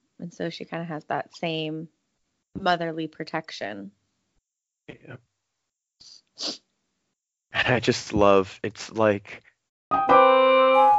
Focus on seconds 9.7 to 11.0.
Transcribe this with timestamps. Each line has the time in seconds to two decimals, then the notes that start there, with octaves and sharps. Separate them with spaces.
9.91 G5 D#6
10.09 C4 B4 G5 D6
10.75 G#5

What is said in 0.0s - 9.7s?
and so she kind of has that same motherly protection. Yeah. And I just love it's like